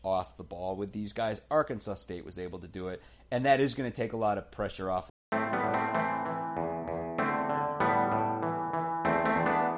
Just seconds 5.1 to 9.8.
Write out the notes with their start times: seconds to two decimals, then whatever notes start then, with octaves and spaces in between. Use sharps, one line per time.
5.32 A2 A3 C4
5.53 G3 B3
5.64 A2
5.74 A3 C4
5.94 E3 A3 C4
6.26 E3
6.57 E2
6.88 E2
7.18 D3 A3 C4
7.50 D3
7.80 A2 G3 B3
8.12 A2
8.43 E3
8.73 E3
9.05 E2 A3 C4
9.25 A3 C4
9.36 E2
9.46 B3 D4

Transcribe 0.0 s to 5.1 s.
off the ball with these guys. Arkansas State was able to do it, and that is going to take a lot of pressure off